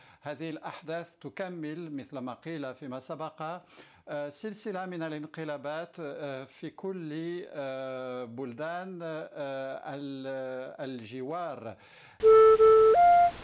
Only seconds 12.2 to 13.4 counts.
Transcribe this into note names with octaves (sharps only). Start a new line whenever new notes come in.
A4
A4
F5